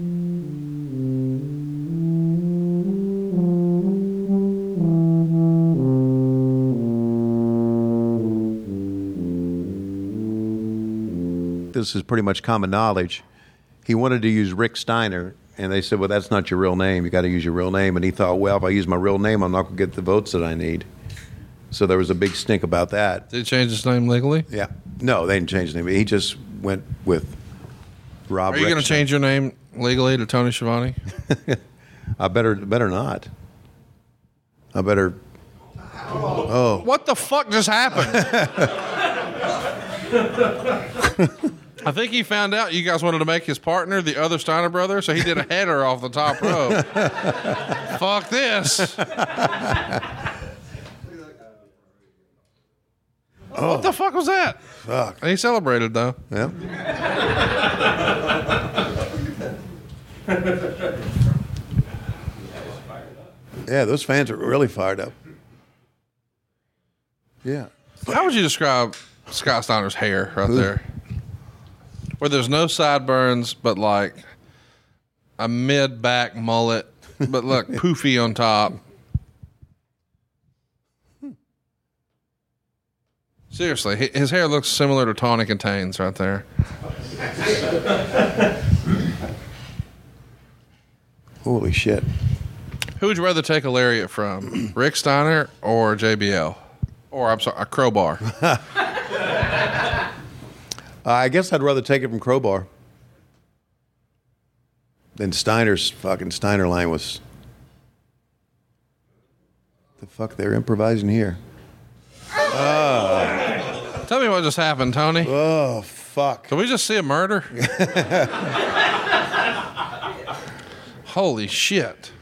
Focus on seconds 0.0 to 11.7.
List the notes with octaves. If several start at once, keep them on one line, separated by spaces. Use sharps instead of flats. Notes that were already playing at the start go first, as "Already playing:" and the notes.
Already playing: F3
D3
C3
D3
E3
F3
G3
F3
G3
G3
E3
E3
C3
A#2
A2
G2
F2
G2
A2
A2
F2